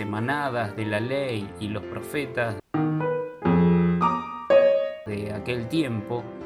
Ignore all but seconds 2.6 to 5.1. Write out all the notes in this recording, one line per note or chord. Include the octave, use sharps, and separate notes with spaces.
D#3
B4
F2 G#4
A#5 D6 D#6
C#5 D#5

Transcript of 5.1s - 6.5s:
de aquel tiempo